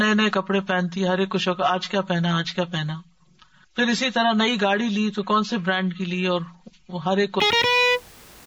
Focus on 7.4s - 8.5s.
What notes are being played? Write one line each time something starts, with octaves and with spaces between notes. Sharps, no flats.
G#4
A#4
B4